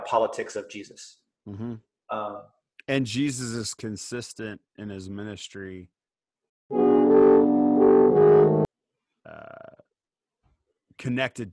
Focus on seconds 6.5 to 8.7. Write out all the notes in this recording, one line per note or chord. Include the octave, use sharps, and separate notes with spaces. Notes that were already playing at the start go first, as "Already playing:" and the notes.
C#3 F#3 B3 D4 F#4 G#4
G4 A4
G4 A4
G#2 D#3 F#3 A3 F#4 G#4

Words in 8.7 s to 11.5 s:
uh, connected